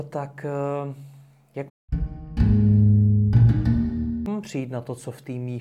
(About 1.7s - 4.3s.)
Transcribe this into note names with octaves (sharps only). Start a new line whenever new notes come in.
D#3
D#2 G#2
A#2 D#3
D#4
D#2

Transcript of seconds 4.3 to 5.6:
mám přijít na to, co v té mý